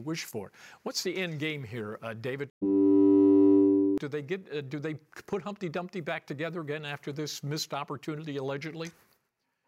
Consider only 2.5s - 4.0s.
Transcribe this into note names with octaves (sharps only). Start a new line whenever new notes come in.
G2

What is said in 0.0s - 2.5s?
wish for. What's the end game here, uh, David?